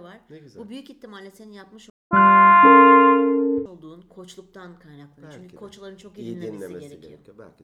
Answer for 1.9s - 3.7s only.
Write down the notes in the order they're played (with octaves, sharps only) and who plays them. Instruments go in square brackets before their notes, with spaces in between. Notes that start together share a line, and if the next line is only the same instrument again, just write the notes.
[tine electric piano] G3 F#6 [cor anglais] F4
[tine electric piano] C#4 A4 A#4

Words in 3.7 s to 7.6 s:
olduğun koçluktan kaynaklanıyor. Belki Çünkü de. koçların çok iyi, dinlemesi, gerekiyor. Belki